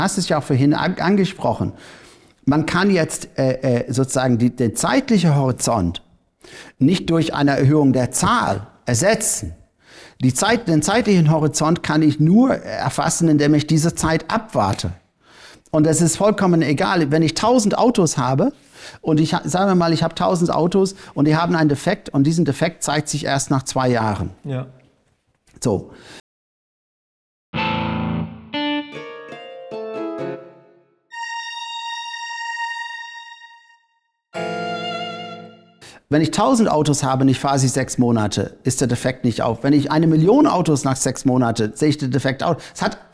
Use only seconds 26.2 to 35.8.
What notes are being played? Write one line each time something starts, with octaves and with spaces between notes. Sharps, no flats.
E2 A2 E3 C5 A5
D4
A#4 C#5 D#5 D6
C5 F5
A3 A5
E4 G#4 E5
C#3 F3 F#3 F#4
A#5 A#6
A2 E3 F3 F5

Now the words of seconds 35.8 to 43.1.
Wenn ich 1000 Autos habe und ich fahre sie sechs Monate, ist der Defekt nicht auf. Wenn ich eine Million Autos nach sechs Monaten, sehe ich den Defekt auf. Es hat